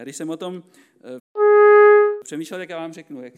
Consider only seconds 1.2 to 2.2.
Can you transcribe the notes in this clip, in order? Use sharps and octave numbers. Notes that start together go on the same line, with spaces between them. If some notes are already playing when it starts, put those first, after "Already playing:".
G#4